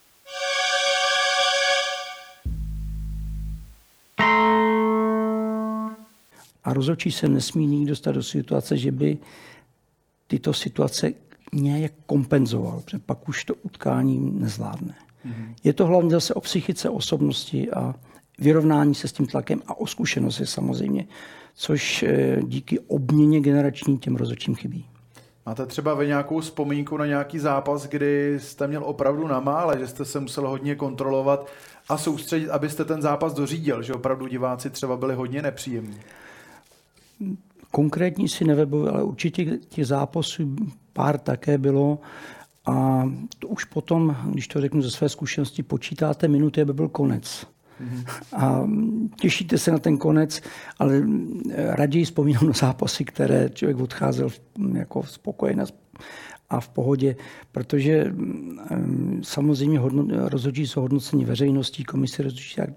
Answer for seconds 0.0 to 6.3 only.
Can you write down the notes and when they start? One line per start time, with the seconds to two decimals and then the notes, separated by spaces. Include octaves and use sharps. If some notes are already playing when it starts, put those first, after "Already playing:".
0.24 C#5 F#5 D6 G6 G#6
2.46 G#1
4.19 A3 A#5 C6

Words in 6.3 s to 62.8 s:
A rozhodčí se nesmí nikdy dostat do situace, že by tyto situace nějak kompenzoval, protože pak už to utkání nezvládne. Mm-hmm. Je to hlavně zase o psychice osobnosti a vyrovnání se s tím tlakem a o zkušenosti samozřejmě, což eh, díky obměně generační těm rozhodčím chybí. Máte třeba vy nějakou vzpomínku na nějaký zápas, kdy jste měl opravdu na mále, že jste se musel hodně kontrolovat a soustředit, abyste ten zápas dořídil, že opravdu diváci třeba byli hodně nepříjemní? Konkrétní si nevybavuji, ale určitě těch zápasů pár také bylo. A to už potom, když to řeknu ze své zkušenosti, počítáte minuty, aby byl konec. A těšíte se na ten konec, ale raději vzpomínám na zápasy, které člověk odcházel jako spokojený a v pohodě, protože mm, samozřejmě hodno, rozhodčí jsou hodnocení veřejností, komisy rozhodčí